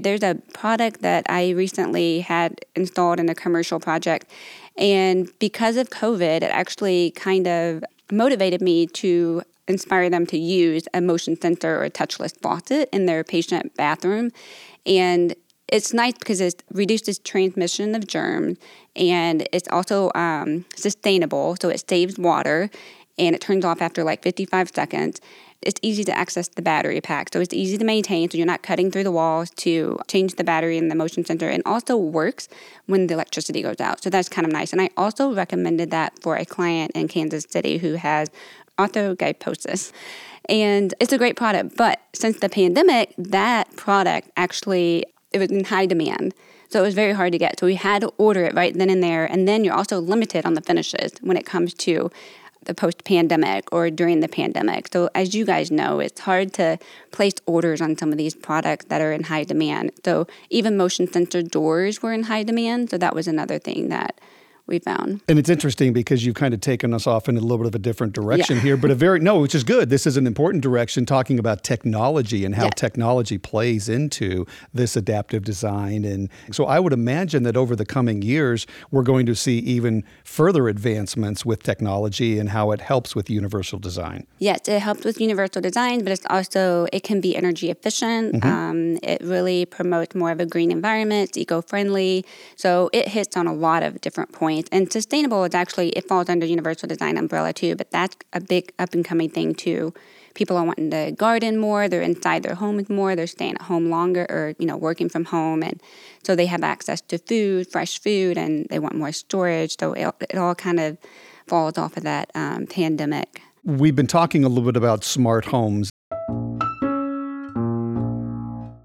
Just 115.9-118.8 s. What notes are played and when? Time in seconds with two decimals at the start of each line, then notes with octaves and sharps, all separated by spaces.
116.11 E5
116.28 A#1
116.61 E6
116.82 C#4
117.56 A#2
117.95 A#1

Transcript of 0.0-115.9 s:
There's a product that I recently had installed in a commercial project. And because of COVID, it actually kind of motivated me to inspire them to use a motion sensor or a touchless faucet in their patient bathroom. And it's nice because it reduces transmission of germs and it's also um, sustainable, so it saves water and it turns off after like 55 seconds it's easy to access the battery pack. So it's easy to maintain. So you're not cutting through the walls to change the battery in the motion sensor and also works when the electricity goes out. So that's kind of nice. And I also recommended that for a client in Kansas City who has arthrogryposis. And it's a great product. But since the pandemic, that product actually it was in high demand. So it was very hard to get. So we had to order it right then and there. And then you're also limited on the finishes when it comes to the post pandemic or during the pandemic. So, as you guys know, it's hard to place orders on some of these products that are in high demand. So, even motion sensor doors were in high demand. So, that was another thing that we found. And it's interesting because you've kind of taken us off in a little bit of a different direction yeah. here, but a very, no, which is good. This is an important direction talking about technology and how yeah. technology plays into this adaptive design. And so I would imagine that over the coming years, we're going to see even further advancements with technology and how it helps with universal design. Yes, it helps with universal design, but it's also, it can be energy efficient. Mm-hmm. Um, it really promotes more of a green environment, it's eco friendly. So it hits on a lot of different points points. And sustainable is actually, it falls under universal design umbrella too, but that's a big up and coming thing too. People are wanting to garden more, they're inside their homes more, they're staying at home longer or, you know, working from home. And so they have access to food, fresh food, and they want more storage. So it, it all kind of falls off of that um, pandemic We've been talking a little bit about smart homes